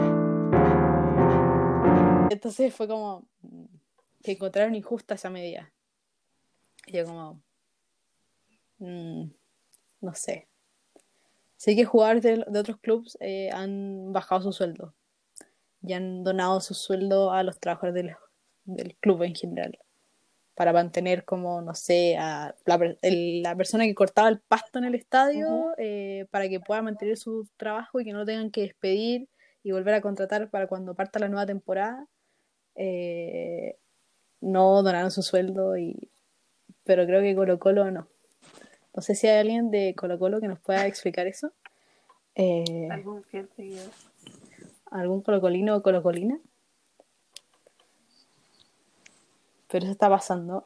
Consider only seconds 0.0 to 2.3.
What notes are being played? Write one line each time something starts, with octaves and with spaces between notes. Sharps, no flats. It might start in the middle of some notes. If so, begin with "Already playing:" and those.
Already playing: E3 A3 D4
D#2 C#3 F3 G#3 B3
E2 C3 F3
F#2 D3 F3 A#3